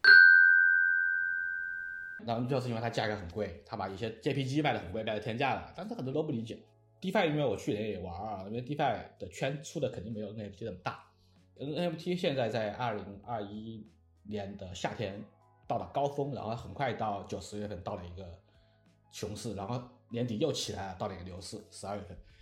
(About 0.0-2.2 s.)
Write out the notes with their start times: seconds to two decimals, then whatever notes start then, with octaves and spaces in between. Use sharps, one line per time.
0.04 F#6 G6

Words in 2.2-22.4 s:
然后就是因为它价格很贵，它把一些 JPG 卖的很贵，卖的天价了。但是很多都不理解。DeFi 因为我去年也玩啊，因为 DeFi 的圈出的肯定没有 NFT 那么大。NFT 现在在二零二一 年的夏天到了高峰，然后很快到九十月份到了一个熊市，然后年底又起来了，到了一个牛市，十二月份。